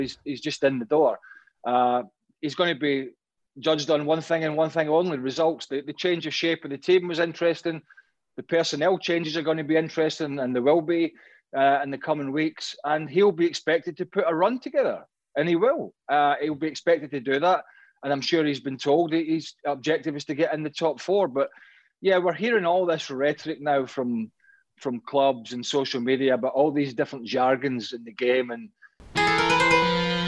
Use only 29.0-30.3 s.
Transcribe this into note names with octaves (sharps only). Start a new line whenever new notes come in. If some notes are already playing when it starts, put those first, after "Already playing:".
E3 G#4
A4
A#4
B4
C5
B4
F3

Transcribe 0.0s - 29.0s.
He's he's just in the door. Uh, he's going to be judged on one thing and one thing only: results. The, the change of shape of the team was interesting. The personnel changes are going to be interesting, and there will be uh, in the coming weeks. And he'll be expected to put a run together, and he will. Uh, he'll be expected to do that and I'm sure he's been told his objective is to get in the top four. But yeah, we're hearing all this rhetoric now from from clubs and social media about all these different jargons in the game, and